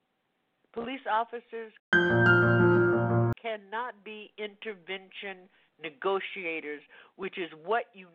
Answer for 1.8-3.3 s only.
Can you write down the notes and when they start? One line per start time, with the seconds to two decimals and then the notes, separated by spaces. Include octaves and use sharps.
1.93 F3 G6
2.10 A#2
2.26 F3 F6
2.42 A#2
2.60 F3
2.76 F3
2.92 A#2
3.10 A#2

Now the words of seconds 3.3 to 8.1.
cannot be intervention negotiators, which is what you